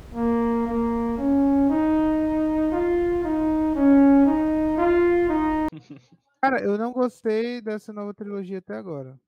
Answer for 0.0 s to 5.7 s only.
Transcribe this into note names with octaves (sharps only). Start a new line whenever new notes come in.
A#3
A#3
C#4
D#4
F4
D#4
C#4
D#4
F4
D#4